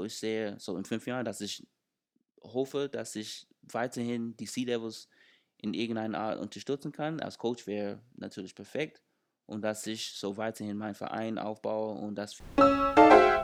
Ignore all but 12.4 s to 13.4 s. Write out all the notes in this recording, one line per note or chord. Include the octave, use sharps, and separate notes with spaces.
C#4 E6
D#4 A4 D5 F5 A5
F#4 G#4 C5 E5 F5 G5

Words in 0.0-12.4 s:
ich sehe, so in fünf Jahren, dass ich hoffe, dass ich weiterhin die Devils in irgendeiner Art unterstützen kann. Als Coach wäre natürlich perfekt. Und dass ich so weiterhin meinen Verein aufbaue und dass